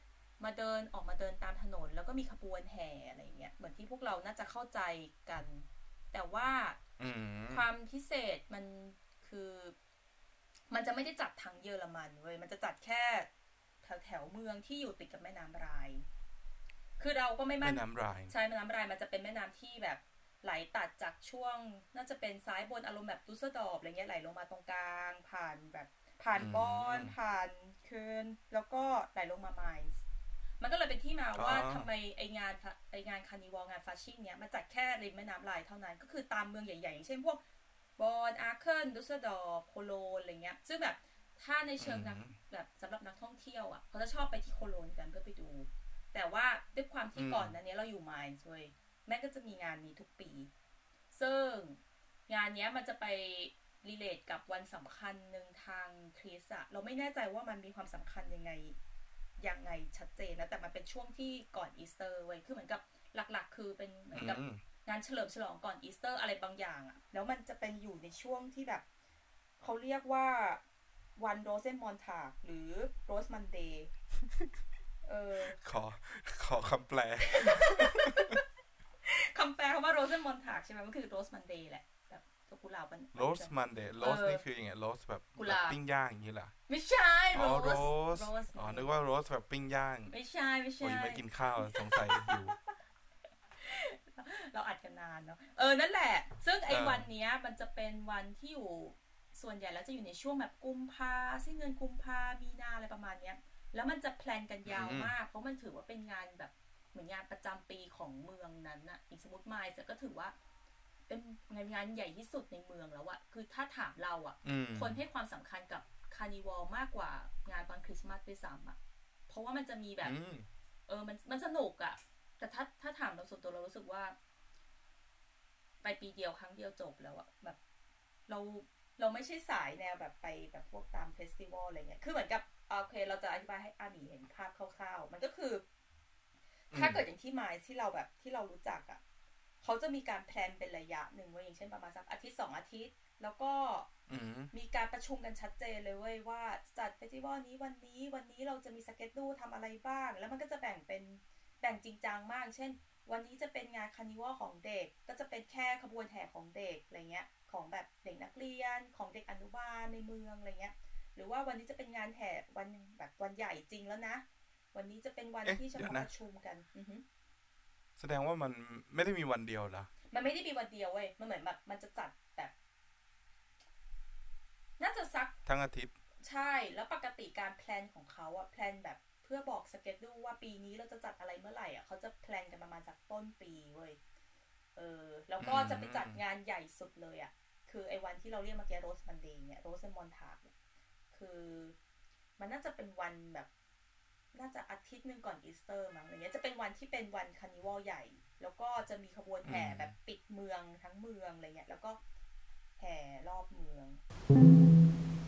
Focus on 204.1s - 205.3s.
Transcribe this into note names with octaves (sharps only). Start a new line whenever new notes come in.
C#3
C4
E3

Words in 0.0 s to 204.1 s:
มาเดินออกมาเดินตามถนน แล้วก็มีขบวนแห่อะไรเงี้ยเหมือนที่พวกเราน่าจะเข้าใจกันแต่ว่าความพิเศษมันคือมันจะไม่ได้จัดทางเยอรมันเว้ยมันจะจัดแค่แถวแถวเมืองที่อยู่ติดกับแม่น้ำรายคือเราก็ไม่มั่นแม่น้ำรายใช่แม่น้ำรายมันจะเป็นแม่น้ำที่แบบไหลตัดจากช่วงน่าจะเป็นซ้ายบนอารมณ์แบบดุสดอบอะไรเงี้ยไหลลงมาตรงกลาง ผ่านแบบผ่านบอนผ่านเคิร์นแล้วก็ไหลลงมาไมน์มันก็เลยเป็นที่มาว่าทำไมไองาน ไองาน carnival งาน Fasching เนี้ยมาจัดแค่ริมแม่น้ำไรน์เท่านั้น ก็คือตามเมืองใหญ่ๆอย่างเช่นพวก บอนน์ อาเคิน ดุสเซลดอร์ฟ โคโลญอะไรเงี้ย ซึ่งแบบถ้าในเชิงนักแบบสำหรับนักท่องเที่ยวอะเขาจะชอบไปที่โคโลญกันเพื่อไปดูแต่ว่าด้วยความที่ก่อนนั้นเนี้ยเราอยู่ไมนซ์ด้วยไมนซ์ก็จะมีงานนี้ทุกปีซึ่งงานนี้มันจะไป relate กับวันสำคัญหนึ่งทาง คริสต์อะเราไม่แน่ใจว่ามันมีความสำคัญยังไงยังไงชัดเจนนะแต่มันเป็นช่วงที่ก่อนอีสเตอร์ไว้คือเหมือนกับหลัก ๆ คือเป็นเหมือนกับงานเฉลิมฉลองก่อนอีสเตอร์อะไรบางอย่างอะแล้วมันจะเป็นอยู่ในช่วงที่แบบเขาเรียกว่า วัน Rosenmontag หรือ Rose Monday เออขอขอคำแปล คำแปลคำว่า Rosenmontag ใช่ไหมมันคือ Rose Monday แหละ แบบกุหลาบมัน Rose Monday roast นี่คือยังไง roast แบบ ปิ้งย่างอย่างนี้เหรอไม่ใช่ roast อ๋อนึกว่า roast แบบปิ้งย่าง ไม่ใช่ไม่ใช่ไม่กินข้าวสงสัยอยู่ เราอัดกันนานเนาะเออนั่นแหละซึ่งไอ้วันเนี้ยมันจะเป็นวันที่อยู่ส่วนใหญ่แล้วจะอยู่ในช่วงแบบกุมภาสิ้นเดือนกุมภามีนาอะไรประมาณเนี้ย แล้วมันจะ plan กันยาวมาก เพราะมันถือว่าเป็นงานแบบ เหมือนงานประจำปีของเมืองนั้นอะอีกสมมติไมนซ์ก็ถือว่าเป็นงานงานใหญ่ที่สุดในเมืองแล้วอะคือถ้าถามเราอะคนให้ความสำคัญกับ carnival มากกว่า งานวันคริสต์มาสด้วยซ้ำอะเพราะว่ามันจะมีแบบเออมันมันสนุกอะแต่ถ้าถ้าถามเราส่วนตัวเรารู้สึกว่าไปปีเดียวครั้งเดียวจบแล้วอะแบบเรา เราไม่ใช่สายแนวแบบไปแบบพวกตาม festival อะไรเงี้ยคือเหมือนกับโอเค เราจะอธิบายให้อาหมีเห็นภาพคร่าวๆมันก็คือ ถ้าเกิดอย่างที่ไมนซ์ที่เราแบบที่เรารู้จักอะ เขาจะมีการ plan เป็นระยะหนึ่งไว้อย่างเช่นประมาณสักอาทิตย์สองอาทิตย์ แล้วก็ มีการประชุมกันชัดเจนเลยเว้ยว่า จัด festival นี้วันนี้วันนี้เราจะมี schedule ทำอะไรบ้าง แล้วมันก็จะแบ่งเป็น แบ่งจริงจังมาก เช่น วันนี้จะเป็นงาน carnival ของเด็ก ก็จะเป็นแค่ขบวนแห่ของเด็กอะไรเงี้ย ของแบบเด็กนักเรียนของเด็กอนุบาลในเมืองอะไรเงี้ย หรือว่าวันนี้จะเป็นงานแห่วันแบบวันใหญ่จริงแล้วนะวันนี้จะเป็นวันที่เฉพาะประชุมกันแสดงว่ามันไม่ได้มีวันเดียวเหรอมันไม่ได้มีวันเดียวเว้ย มันเหมือนแบบมันจะจัดแบบน่าจะซักทั้งอาทิตย์ ใช่ แล้วปกติการ plan ของเขาอะ plan แบบเพื่อบอก schedule ว่าปีนี้เราจะจัดอะไรเมื่อไหร่อะเขาจะ plan กันประมาณจากต้นปีเว้ย เออ แล้วก็จะไปจัดงานใหญ่สุดเลยอะ คือไอ้วันที่เราเรียกเมื่อกี้ Rose Monday เนี่ย Rosenmontag คือมันน่าจะเป็นวันแบบ น่าจะอาทิตย์หนึ่งก่อนอีสเตอร์มั้งอะไรเงี้ยจะเป็นวันที่เป็นวัน carnival ใหญ่ แล้วก็จะมีขบวนแห่แบบปิดเมืองทั้งเมืองอะไรเงี้ยแล้วก็แห่รอบเมือง